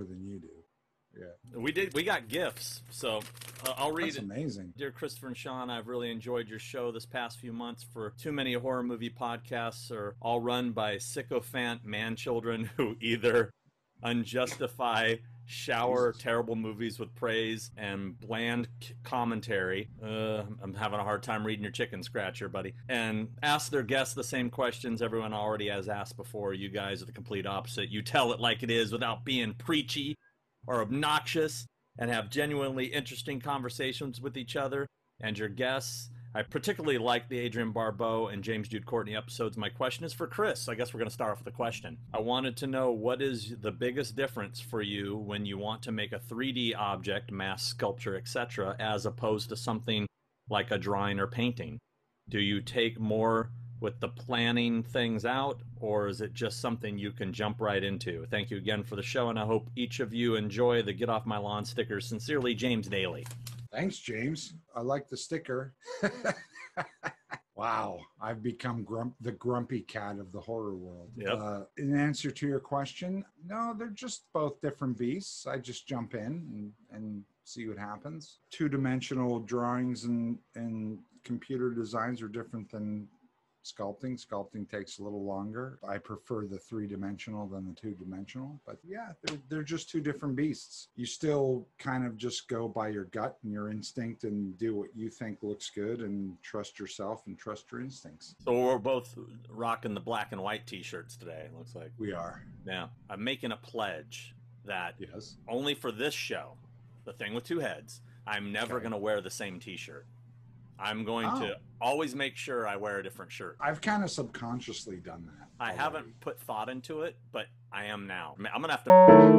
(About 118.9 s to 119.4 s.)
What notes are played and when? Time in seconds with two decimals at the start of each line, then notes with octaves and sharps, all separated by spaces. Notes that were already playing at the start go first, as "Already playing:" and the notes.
Already playing: F#3
119.08 D#3 A3 E4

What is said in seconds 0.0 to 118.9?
than you do. Yeah. We did. We got gifts, so uh, I'll read That's amazing. Dear Christopher and Sean, I've really enjoyed your show this past few months. For too many horror movie podcasts are all run by sycophant man children who either unjustify shower terrible movies with praise and bland c- commentary. Uh, I'm having a hard time reading your chicken scratcher, buddy. And ask their guests the same questions everyone already has asked before. You guys are the complete opposite. You tell it like it is without being preachy or obnoxious and have genuinely interesting conversations with each other and your guests. I particularly like the Adrienne Barbeau and James Jude Courtney episodes. My question is for Chris. I guess we're going to start off with a question. I wanted to know what is the biggest difference for you when you want to make a 3D object, mass sculpture, etc., as opposed to something like a drawing or painting? Do you take more with the planning things out, or is it just something you can jump right into? Thank you again for the show, and I hope each of you enjoy the Get Off My Lawn stickers. Sincerely, James Daly. Thanks, James. I like the sticker. wow, I've become grump, the grumpy cat of the horror world. Yep. Uh, in answer to your question, no, they're just both different beasts. I just jump in and, and see what happens. Two dimensional drawings and, and computer designs are different than sculpting. Sculpting takes a little longer. I prefer the three dimensional than the two dimensional. But yeah, they're, they're just two different beasts. You still kind of just go by your gut and your instinct and do what you think looks good and trust yourself and trust your instincts. So we're both rocking the black and white T-shirts today. Looks like. We are. Now I'm making a pledge that Yes. only for this show, the thing with two heads, I'm never Okay. going to wear the same T-shirt. I'm going to Oh. always make sure I wear a different shirt. I've kind of subconsciously done that. I already. haven't put thought into it, but I am now. I'm gonna have to